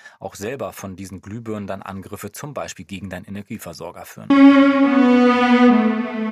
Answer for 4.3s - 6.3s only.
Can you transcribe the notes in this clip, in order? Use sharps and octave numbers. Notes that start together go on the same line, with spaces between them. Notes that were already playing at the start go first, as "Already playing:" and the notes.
Already playing: C#4
B3
A3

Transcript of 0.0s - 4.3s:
auch selber von diesen Glühbirnen dann Angriffe zum Beispiel gegen deinen Energieversorger führen.